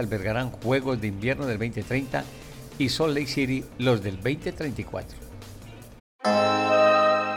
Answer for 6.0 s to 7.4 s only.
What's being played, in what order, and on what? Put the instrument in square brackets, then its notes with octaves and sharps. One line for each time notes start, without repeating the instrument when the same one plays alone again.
[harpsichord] G#2 A4 [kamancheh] C4 E6
[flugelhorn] D#5